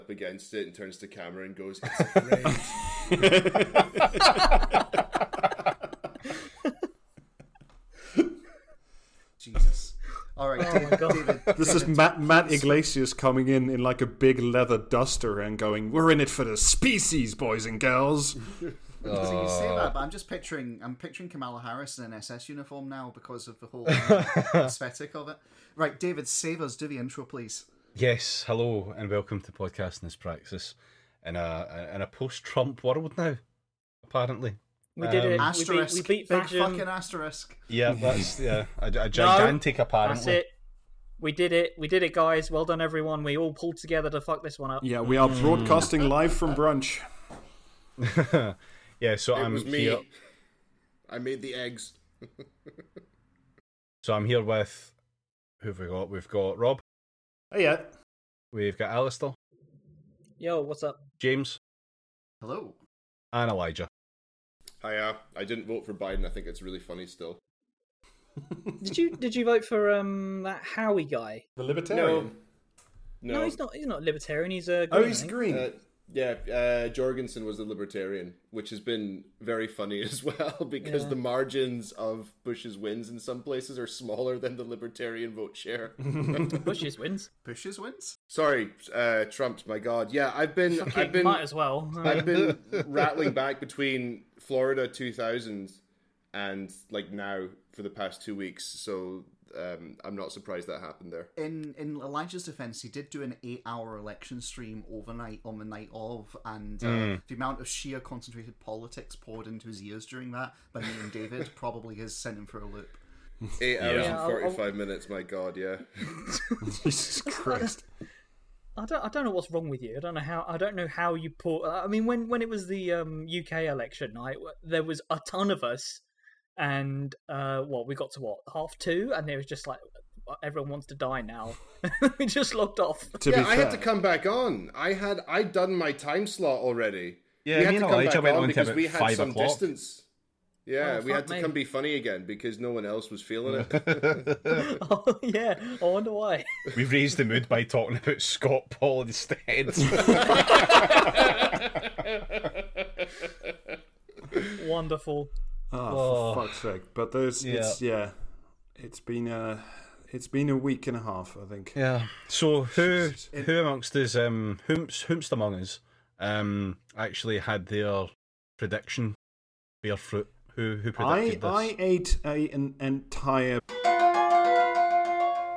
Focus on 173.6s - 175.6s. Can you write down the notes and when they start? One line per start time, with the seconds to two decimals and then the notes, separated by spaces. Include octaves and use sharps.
173.69 B4 B5
173.84 F4 F#5
173.99 F4 F#5
174.14 D5 G#5
174.30 F4 F#5
174.45 B4
174.56 F5
174.60 F4
174.75 F4 F#5
174.91 F4
175.05 F4
175.20 C#5
175.35 F4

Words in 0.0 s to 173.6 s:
up against it and turns to camera and goes, It's afraid. Jesus. All right, Oh my God. David. This is Matt, Matt Yglesias coming in in like a big leather duster and going, "We're in it for the species, boys and girls." So you say that, but I'm just picturing I'm picturing Kamala Harris in an SS uniform now because of the whole uh, aesthetic of it. Right, David, save us. Do the intro, please. yes, hello and welcome to Podcasting as Praxis in a in a post-Trump world now. Apparently, We did Um, it. We beat, Asterisk. we beat Big fashion. fucking asterisk. yeah, that's yeah, a, a gigantic apparently. That's it. We did it. We did it, guys. Well done, everyone. We all pulled together to fuck this one up. Yeah, we are broadcasting live from brunch. Yeah, so It I'm was me. here. I made the eggs. So I'm here with who have we got? We've got Rob. Hey, yeah, We've got Alistair, Yo, what's up? James, Hello. and Elijah. Hiya. I didn't vote for Biden. I think it's really funny still. Did you did you vote for um that Howie guy? the libertarian. No. No, he's not. He's not libertarian. He's a. Oh, green, he's green. Uh, yeah, uh, Jorgensen was the libertarian, which has been very funny as well because Yeah. the margins of Bush's wins in some places are smaller than the libertarian vote share. Bush's wins. Bush's wins. Sorry, uh, Trump's. My God, yeah, I've been, I've been, Might as well. I've been rattling back between Florida 2000 and like now for the past two weeks, so um, I'm not surprised that happened there. In in Elijah's defense, he did do an eight-hour election stream overnight on the night of, and uh, the amount of sheer concentrated politics poured into his ears during that by me and David probably has sent him for a loop. Eight hours Yeah, and I'll- 45 minutes. My God, yeah. Jesus Christ. I don't. I don't know what's wrong with you. I don't know how. I don't know how you put. I mean, when when it was the um, UK election night, there was a ton of us, and uh, what we got to what half two, and it was just like everyone wants to die now. we just logged off. To yeah, I fair, had to come back on. I had I'd done my time slot already. Yeah, we had to come back on on because we had some o'clock. distance. Yeah, Oh, we had to me. come be funny again because no one else was feeling it. oh yeah, I wonder why. We raised the mood by talking about Scott Paul instead. Wonderful. Oh, for fuck's sake! But there's, it's yeah, it's been a, it's been a week and a half, I think. yeah. So who who amongst us, um, whomst, whomst among us, um, actually had their prediction bear fruit? Who who I predicted this? I ate a, an entire